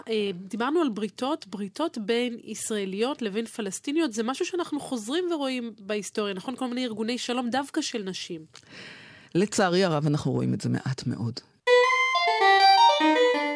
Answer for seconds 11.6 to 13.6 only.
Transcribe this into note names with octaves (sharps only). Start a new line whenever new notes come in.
B4
C6
F5
A4
G4
G5
A#5
D5
D#4
B4
D4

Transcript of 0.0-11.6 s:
אה, דיברנו על בריתות, בריתות בין ישראליות לבין פלסטיניות, זה משהו שאנחנו חוזרים ורואים בהיסטוריה, נכון? כל מיני ארגוני שלום דווקא של נשים. לצערי הרב אנחנו רואים את זה מעט מאוד.